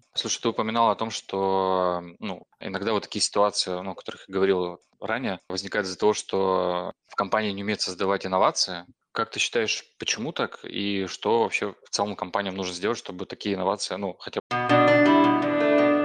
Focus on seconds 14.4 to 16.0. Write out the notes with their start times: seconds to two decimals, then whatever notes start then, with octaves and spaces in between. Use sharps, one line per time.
14.51 B2
14.69 B2 D4
14.87 D4
15.06 G3 E4
15.24 B2
15.41 E2 D4
15.60 A3
15.78 B2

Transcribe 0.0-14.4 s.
Слушай, ты упоминал о том, что ну, иногда вот такие ситуации, ну, о которых я говорил ранее, возникают из-за того, что в компании не умеют создавать инновации, как ты считаешь, почему так и что вообще в целом компаниям нужно сделать, чтобы такие инновации, ну, хотя